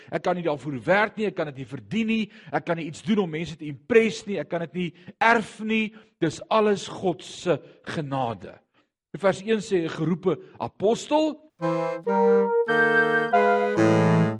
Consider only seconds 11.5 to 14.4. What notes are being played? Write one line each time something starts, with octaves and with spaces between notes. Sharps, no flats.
E3 C5
G3 A#4
D#3 A#3 A4 G6
G#3 B4 F5
A2 E3 G#3